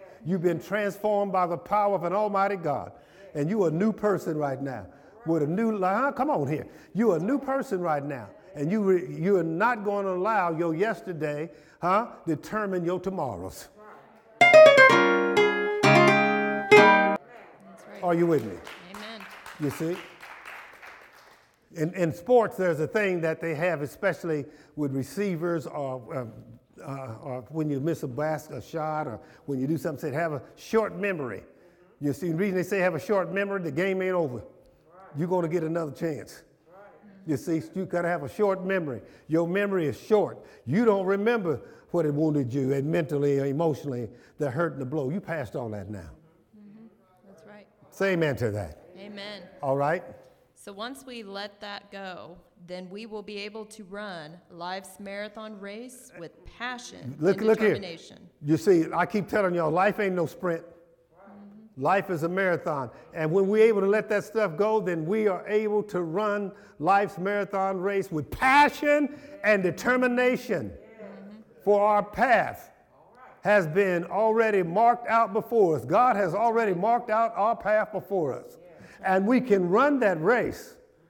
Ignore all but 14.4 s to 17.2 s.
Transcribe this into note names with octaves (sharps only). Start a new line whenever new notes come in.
F5
D#5
C#5
C5
G3 C#4 F4 A#4
G#4
C#3 G#3 D#4 G4
F4
G4
G#4
G3 A#3 D#4 G4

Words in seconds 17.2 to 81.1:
Right. Are you with me? Amen. You see? in, in sports, there's a thing that they have, especially with receivers or, uh, uh, or when you miss a basket, a shot, or when you do something, say have a short memory. You see, the reason they say have a short memory, the game ain't over. You're going to get another chance. You see, you got to have a short memory. Your memory is short. You don't remember what it wounded you and mentally or emotionally, the hurt and the blow. You passed all that now. Mm-hmm. That's right. Say amen to that. Amen. All right. So once we let that go, then we will be able to run life's marathon race with passion look, and look determination. Here. You see, I keep telling y'all, life ain't no sprint. Life is a marathon. And when we're able to let that stuff go, then we are able to run life's marathon race with passion and determination. for our path has been already marked out before us. God has already marked out our path before us. And we can run that race.